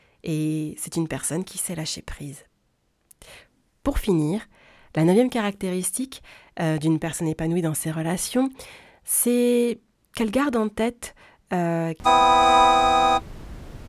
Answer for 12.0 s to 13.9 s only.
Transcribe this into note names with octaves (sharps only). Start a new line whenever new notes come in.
B3 C4 E4 D#6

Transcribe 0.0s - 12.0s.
et c'est une personne qui sait lâcher prise. Pour finir, la neuvième caractéristique euh, d'une personne épanouie dans ses relations, c'est qu'elle garde en tête euh,